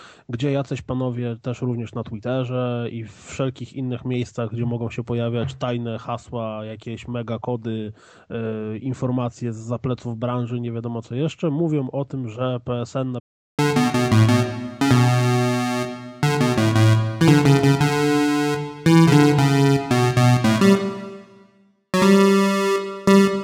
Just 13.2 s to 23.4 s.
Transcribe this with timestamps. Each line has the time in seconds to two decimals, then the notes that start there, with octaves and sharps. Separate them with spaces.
13.59 D3
13.76 B2
13.94 B2
14.12 A2
14.29 B2
14.81 C#3
14.91 B2
16.23 D3
16.41 B2
16.57 A2
16.75 A2
17.21 E3
17.28 D3
17.45 C#3
17.63 C#3
17.80 D3
18.86 E3
19.07 C#3
19.12 D3
19.38 C#3
19.91 B2
20.17 B2
20.44 A2
20.61 G3
21.94 F#3
22.02 G3
23.07 G3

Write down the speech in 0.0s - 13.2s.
gdzie jacyś panowie też również na Twitterze i w wszelkich innych miejscach, gdzie mogą się pojawiać tajne hasła, jakieś mega kody, y, informacje z zapleców branży, nie wiadomo co jeszcze, mówią o tym, że PSN na